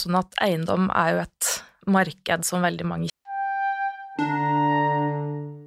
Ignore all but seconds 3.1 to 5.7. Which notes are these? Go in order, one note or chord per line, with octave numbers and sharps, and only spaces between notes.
G5
D3 D4 A#5